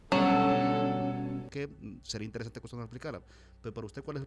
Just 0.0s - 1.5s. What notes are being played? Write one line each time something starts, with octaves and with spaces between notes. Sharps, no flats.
B2 D3 F#3 G3 C#4 A4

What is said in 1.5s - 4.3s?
que mm, sería interesante que usted nos explicara. Pero para usted, ¿cuál es el